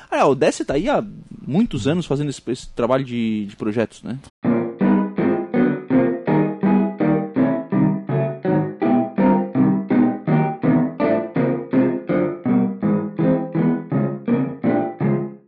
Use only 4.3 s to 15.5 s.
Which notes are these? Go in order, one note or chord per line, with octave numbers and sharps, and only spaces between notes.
A#2 F3 A#3 C#4
G3 B3 D#4 G#4 B4
A2 F3 G#3 C4
D3 F#3 B3
C3 F3 A#3
D#3 G3 A#3 D#4 G#4
G3 B3 E4 G#4
D#3 G3 A#3
C3 E3 A3 C#4 E4
C3 D#3 G3
C#3 F#3 A3
G#2 D#3 F#3
B2 G#3 B3 E4 G4
D3 G3 C4 F4 A#4
C3 D#3 G3
B2 G#3 B3 D#4 G4
D#3 F#3 A#3 D#4 G4
E2 C3 D#3 G#3 B3
A2 F3 A3 D4
F2 C#3 F3 A#3
C3 F3 G#3
F#2 D3 F3
B2 G3 A#3
G#2 E3 G#3
E3 G#3 C4
E3 G#3 B3
C#3 F3 G#3 C#4
F2 C#3 F3 A#3
A#2 F3 A3 D4 G4
C#3 F3 G#3